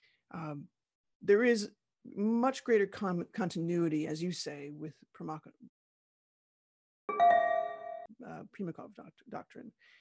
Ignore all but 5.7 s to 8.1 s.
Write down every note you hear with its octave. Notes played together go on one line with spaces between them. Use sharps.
G#4
F5
E5